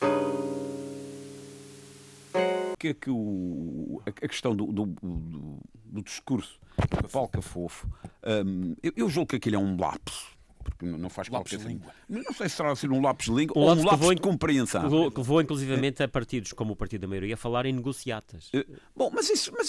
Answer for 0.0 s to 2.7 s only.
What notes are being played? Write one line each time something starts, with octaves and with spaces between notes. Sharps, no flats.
G2 C#3 D#4 B4
F#3 G#3 C5 F#5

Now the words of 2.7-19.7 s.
que, é que o, a questão do, do, do, do discurso da Falca Fofo, um, eu, eu julgo que aquilo é um lapso porque não faz lápis qualquer língua. Não sei se será assim um lápis de língua um ou um lápis de compreensão. Que levou, inclusivamente, a partidos como o Partido da Maioria a falar em negociatas. Eh, bom, mas, isso, mas